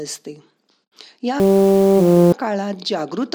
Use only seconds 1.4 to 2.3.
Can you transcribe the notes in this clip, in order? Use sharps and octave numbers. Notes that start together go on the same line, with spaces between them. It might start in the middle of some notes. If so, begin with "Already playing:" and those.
Already playing: G3
F3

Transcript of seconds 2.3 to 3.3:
काळात जागृत